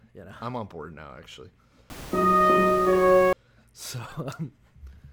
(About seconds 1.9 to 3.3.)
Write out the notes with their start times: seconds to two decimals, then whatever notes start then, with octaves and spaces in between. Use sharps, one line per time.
2.13 F#3 D#5
2.49 F#3
2.86 F#4 C#5